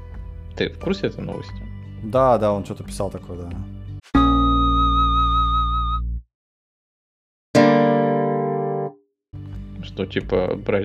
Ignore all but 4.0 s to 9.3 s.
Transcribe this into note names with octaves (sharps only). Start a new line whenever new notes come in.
A#1 C#4 D#6
D3 G3 A#3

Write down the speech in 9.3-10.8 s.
Что типа бра...